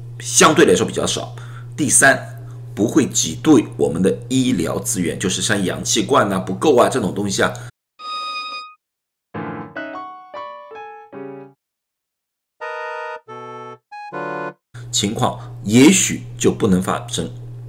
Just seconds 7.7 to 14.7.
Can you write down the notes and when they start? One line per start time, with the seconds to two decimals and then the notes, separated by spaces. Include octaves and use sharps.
8.02 D#6
9.34 F#2 A2 D3 E3 F3
9.76 C#4 D#4 E5 F#6
9.93 F#5 C#6
10.34 D5 B5 C#6
10.71 A4 G#5
11.13 C#3 G3 C#4
12.61 A#4 B4 D#5 A5 A#5
13.28 B2 A4
13.92 G#5
14.13 D3 F#3 F4 B4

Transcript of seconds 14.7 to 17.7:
情况也许就不能发生